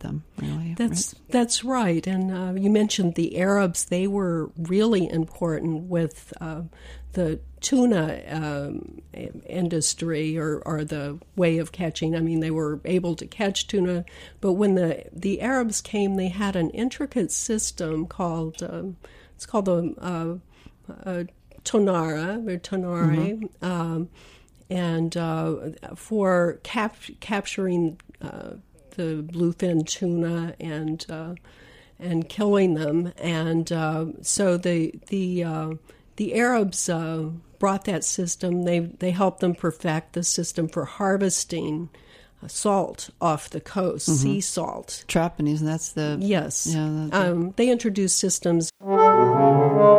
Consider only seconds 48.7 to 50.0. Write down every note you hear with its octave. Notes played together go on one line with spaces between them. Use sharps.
G3
A4
B2
C#3
D3
G#3